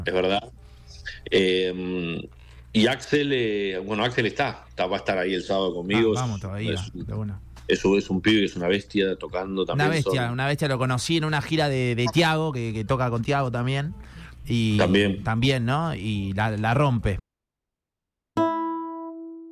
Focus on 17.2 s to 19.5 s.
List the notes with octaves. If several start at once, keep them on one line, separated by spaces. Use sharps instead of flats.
E4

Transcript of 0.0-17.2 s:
Es verdad. Eh, y Axel, eh, bueno, Axel está, va a estar ahí el sábado conmigo. Ah, vamos todavía, de bueno. Eso es un pibe que es una bestia tocando también. Una bestia, una bestia lo conocí en una gira de, de Tiago, que, toca con Tiago también. Y también. También, ¿no? Y la, rompe.